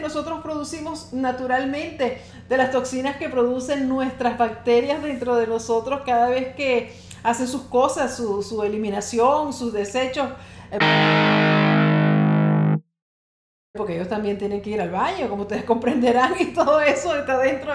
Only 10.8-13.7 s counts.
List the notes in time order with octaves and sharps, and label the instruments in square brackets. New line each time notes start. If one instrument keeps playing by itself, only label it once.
[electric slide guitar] D#3 G#3 A#4